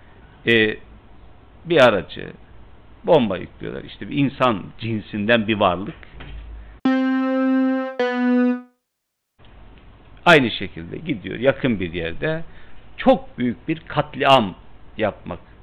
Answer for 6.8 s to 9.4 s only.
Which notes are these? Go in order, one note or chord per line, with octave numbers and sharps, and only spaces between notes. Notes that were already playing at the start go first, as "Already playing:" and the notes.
C4
B3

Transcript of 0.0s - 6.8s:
e, bir aracı bomba yüklüyorlar. İşte bir insan cinsinden bir varlık